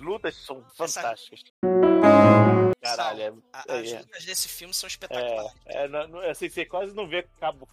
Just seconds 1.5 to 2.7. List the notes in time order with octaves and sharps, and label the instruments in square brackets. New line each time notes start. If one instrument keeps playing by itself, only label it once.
[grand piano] F#3
E4
[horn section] G#2 G#3 [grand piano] C#4
[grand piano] A2
F#3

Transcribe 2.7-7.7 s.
caralho. São. é- A- as é- lutas desse filme são espetaculares. É, é, não- não- assim, você quase não vê Cabo